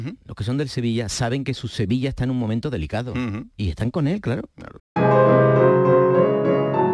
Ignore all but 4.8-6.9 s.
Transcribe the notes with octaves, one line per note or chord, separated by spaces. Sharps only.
C3 E3 G#3 G#5
C5
C3 E3 G#3
C#3 F#3 C5
C#3 F#3 C5
C5
C#3 E3 G#3 C#5
C#3 E3 G#3 C#5
A2 F#3 A5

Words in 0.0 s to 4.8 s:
los que son del Sevilla saben que su Sevilla está en un momento delicado y están con él, claro.